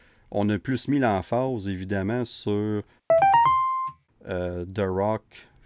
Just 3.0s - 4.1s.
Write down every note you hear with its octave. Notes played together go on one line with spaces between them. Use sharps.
E5
G5
A#5
C6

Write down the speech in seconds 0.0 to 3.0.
on a plus mis l'emphase, évidemment, sur